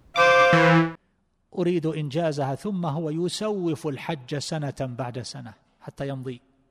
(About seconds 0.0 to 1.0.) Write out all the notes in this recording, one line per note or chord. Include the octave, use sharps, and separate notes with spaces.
C5 F5 D6
E3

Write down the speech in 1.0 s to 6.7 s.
أريد إنجازها ثم هو يسوف الحج سنة بعد سنة حتى يمضي